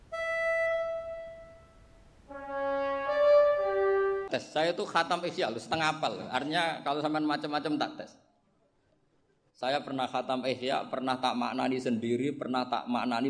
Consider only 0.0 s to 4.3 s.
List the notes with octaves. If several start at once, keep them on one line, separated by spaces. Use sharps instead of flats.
E5
C#4
D5
G4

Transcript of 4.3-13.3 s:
tes, saya itu khatam ihya setengah apal. Artinya kalau sampean macam-macam tak tes. Saya pernah khatam ihya, pernah tak maknani sendiri, pernah tak maknani